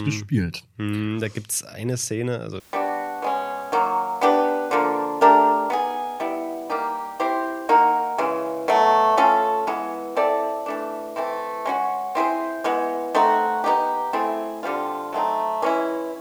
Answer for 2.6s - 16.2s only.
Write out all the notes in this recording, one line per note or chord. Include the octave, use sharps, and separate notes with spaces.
G3 B3 D4 F#4
B2 G#3 C#4
D#3 F#3 A#3
B3 D4 G4 B4
D3 F3 A#3
A3 D4 G4 A#4
B3 D#4 G#4
G3 B3 E4
G3 A#3 D#4 G4
C4 E4 G4 C5
A#3 D#4 F#4 A#4
C#3 E3 G#3
B2 F#3 A3
A3 C#4 F4 A4
E3 G#3 B3
C4 E4 A4 D5
E3 A3 D4
E3 A3 C4 E4
G#3 C#4 F#4
C4 E4 G#4 C5
E3 G#3 B3
A3 C4 D#4 F#4
B3 D#4 G4
A3 C4 E4 G#4
D3 G3 C4 F4
F#3 A3 C4 D#4
E3 G#3 C#4 E4